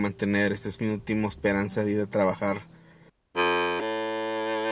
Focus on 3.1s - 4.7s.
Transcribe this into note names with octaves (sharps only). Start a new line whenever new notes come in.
F2
A2